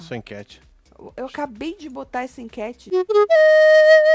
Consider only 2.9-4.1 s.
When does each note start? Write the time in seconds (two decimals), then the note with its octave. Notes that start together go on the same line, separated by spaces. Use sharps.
2.91 F#4
3.09 A4
3.13 G#4
3.29 E5
3.35 D#5